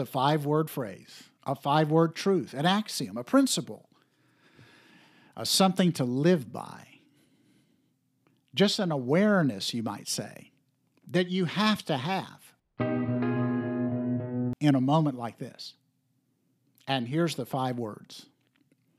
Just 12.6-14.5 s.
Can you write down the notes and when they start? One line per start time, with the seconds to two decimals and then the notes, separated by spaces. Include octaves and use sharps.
12.80 B2 D#4 G4
13.08 B2
13.22 F4 G#4
13.36 B2
13.64 B2
13.92 B2
14.20 B2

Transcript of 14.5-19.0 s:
in a moment like this. And here's the five words